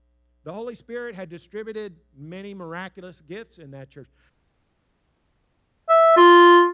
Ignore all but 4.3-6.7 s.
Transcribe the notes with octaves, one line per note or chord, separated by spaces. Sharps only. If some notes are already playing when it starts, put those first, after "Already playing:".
E5
F4